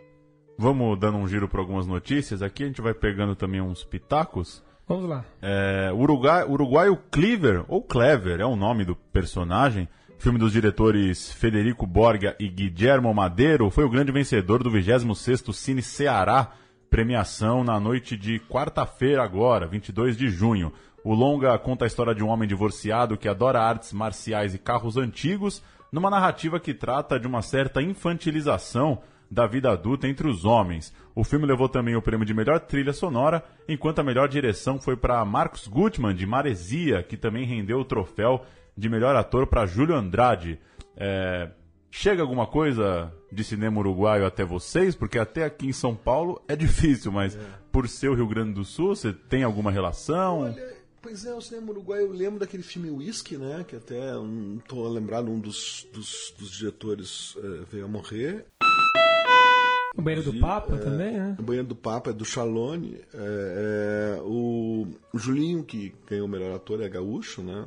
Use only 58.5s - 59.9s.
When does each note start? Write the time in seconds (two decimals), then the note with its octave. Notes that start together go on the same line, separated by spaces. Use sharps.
58.62 E6
58.95 E5
59.28 B4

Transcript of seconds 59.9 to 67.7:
O Banheiro do Papa é, também, né? O Banheiro do Papa é do Chalone. É, é, o, o Julinho, que ganhou o melhor ator, é gaúcho, né?